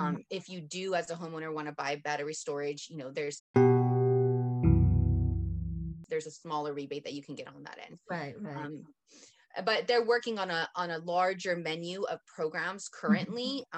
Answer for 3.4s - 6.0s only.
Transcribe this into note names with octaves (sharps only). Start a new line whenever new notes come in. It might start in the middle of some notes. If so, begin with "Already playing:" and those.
B2 G4
C2 F#2 E3